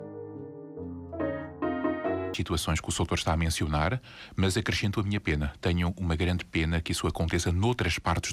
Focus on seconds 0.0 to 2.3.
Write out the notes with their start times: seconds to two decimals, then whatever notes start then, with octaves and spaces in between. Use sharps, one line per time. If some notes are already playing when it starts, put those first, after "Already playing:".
Already playing: G#2 D#3 D4
0.34 C#3
0.77 F2
1.13 E4
1.19 D2 C#4 D#4
1.62 C3 D#4 F4
1.83 D#4 F4
2.04 F#2 E4 F#4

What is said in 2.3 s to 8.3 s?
situações que o Soutor está a mencionar, mas acrescento a minha pena. Tenho uma grande pena que isso aconteça noutras partes